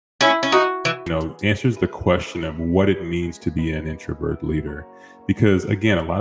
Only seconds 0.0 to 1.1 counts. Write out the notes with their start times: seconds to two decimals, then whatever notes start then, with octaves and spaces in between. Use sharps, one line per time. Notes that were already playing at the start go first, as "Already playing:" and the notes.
0.21 C#4 E4
0.43 C#4
0.52 D#4 F#4
0.85 E3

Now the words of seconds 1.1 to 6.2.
know, answers the question of what it means to be an introvert leader. Because again, a lot